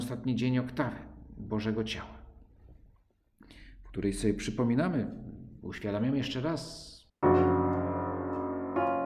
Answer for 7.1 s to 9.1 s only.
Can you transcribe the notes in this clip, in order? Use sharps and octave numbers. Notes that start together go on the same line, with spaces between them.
F#1 F#2 F3 D4 F#4
C#4 F4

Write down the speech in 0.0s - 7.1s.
ostatni dzień oktawy Bożego Ciała, w której sobie przypominamy, uświadamiamy jeszcze raz,